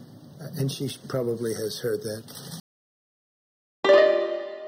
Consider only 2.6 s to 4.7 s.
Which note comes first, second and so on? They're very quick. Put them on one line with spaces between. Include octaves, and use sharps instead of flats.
G4 D5 F4 D#5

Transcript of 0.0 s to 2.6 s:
and she probably has heard that.